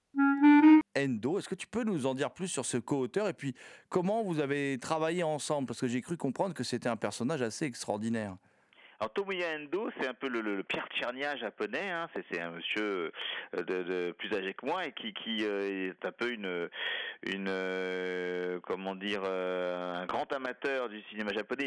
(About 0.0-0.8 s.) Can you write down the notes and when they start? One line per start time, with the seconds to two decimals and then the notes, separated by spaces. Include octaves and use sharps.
0.17 C#4
0.42 D4
0.62 D#4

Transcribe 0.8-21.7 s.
Endo. Est-ce que tu peux nous en dire plus sur ce co-auteur et puis comment vous avez travaillé ensemble? Parce que j'ai cru comprendre que c'était un personnage assez extraordinaire. Alors Tomoya Endo, c'est un peu le, le, le Pierre Tchernia japonais. Hein. C'est, un monsieur euh, de, de plus âgé que moi et qui, qui euh, est un peu une, une euh, comment dire, euh, un grand amateur du cinéma japonais.